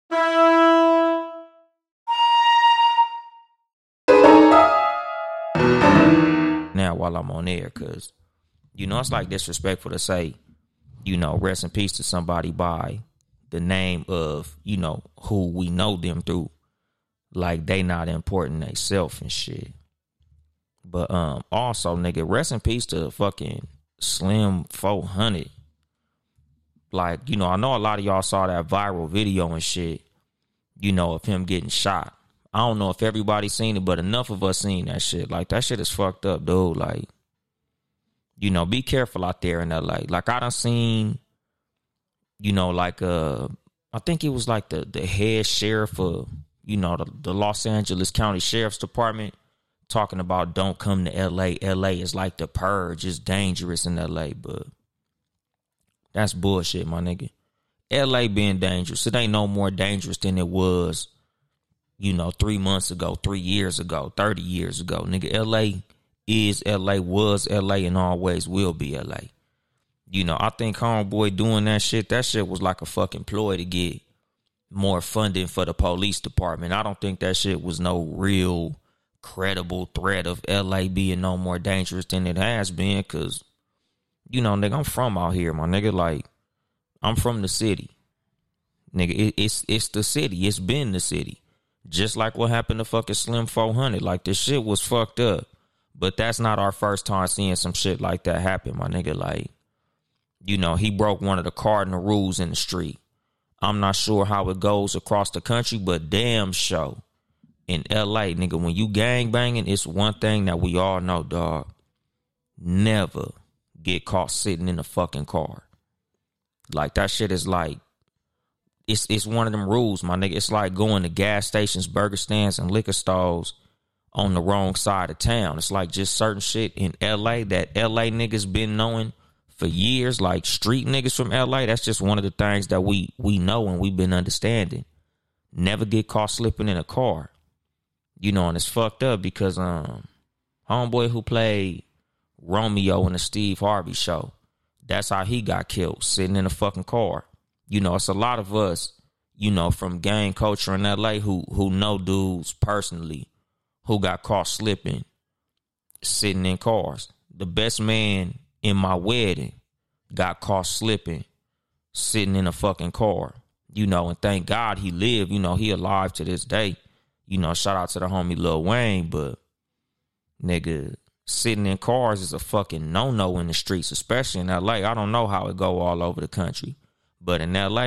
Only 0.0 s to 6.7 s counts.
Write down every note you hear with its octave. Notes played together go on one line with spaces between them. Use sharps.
E4
A#5
D4 G#4 B4 C5
D#4 A4 C#5 D5 G#5 A#5
D5 E5 F5 G#5 D#6 E6
E2 B2
A1 G2 D4 C5 E7
E2 D#3 E3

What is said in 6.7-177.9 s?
now while I'm on air, cause you know it's like disrespectful to say, you know, rest in peace to somebody by the name of, you know, who we know them through. Like they not important they self and shit. But um also nigga, rest in peace to fucking Slim 400. Like, you know, I know a lot of y'all saw that viral video and shit, you know, of him getting shot. I don't know if everybody seen it, but enough of us seen that shit. Like that shit is fucked up, dude. Like, you know, be careful out there in LA. Like I done seen, you know, like uh I think it was like the the head sheriff of, you know, the, the Los Angeles County Sheriff's Department talking about don't come to LA. LA is like the purge. It's dangerous in LA, but that's bullshit, my nigga. LA being dangerous. It ain't no more dangerous than it was, you know, three months ago, three years ago, 30 years ago. Nigga, LA is LA, was LA, and always will be LA. You know, I think homeboy doing that shit, that shit was like a fucking ploy to get more funding for the police department. I don't think that shit was no real credible threat of LA being no more dangerous than it has been. Cause, you know, nigga, I'm from out here, my nigga. Like, I'm from the city. Nigga, it, it's it's the city. It's been the city. Just like what happened to fucking Slim 400. Like, this shit was fucked up. But that's not our first time seeing some shit like that happen, my nigga. Like, you know, he broke one of the cardinal rules in the street. I'm not sure how it goes across the country, but damn show in LA, nigga, when you gang banging, it's one thing that we all know, dog. Never get caught sitting in a fucking car. Like that shit is like it's it's one of them rules, my nigga. It's like going to gas stations, burger stands, and liquor stalls on the wrong side of town. It's like just certain shit in LA that LA niggas been knowing for years, like street niggas from LA. That's just one of the things that we we know and we've been understanding. Never get caught slipping in a car. You know, and it's fucked up because um homeboy who played Romeo in the Steve Harvey show, that's how he got killed, sitting in a fucking car. You know, it's a lot of us, you know, from gang culture in LA who who know dudes personally who got caught slipping, sitting in cars. The best man in my wedding got caught slipping, sitting in a fucking car. You know, and thank God he lived. You know, he alive to this day. You know, shout out to the homie Lil Wayne, but nigga, sitting in cars is a fucking no no in the streets, especially in LA. I don't know how it go all over the country, but in LA,